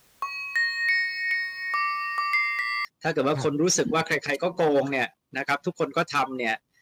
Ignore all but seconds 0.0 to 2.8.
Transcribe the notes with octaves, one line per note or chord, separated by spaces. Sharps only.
C#6
A#6
C#7
C#7
D6
D6
C7
B6